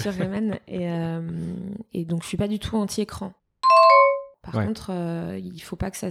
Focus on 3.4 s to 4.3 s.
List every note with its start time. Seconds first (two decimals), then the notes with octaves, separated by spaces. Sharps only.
3.63 C6
3.70 E5
3.77 C#6
3.83 C6
3.90 C#5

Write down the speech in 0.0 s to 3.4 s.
sur Rayman et euh, et donc je suis pas du tout anti-écran.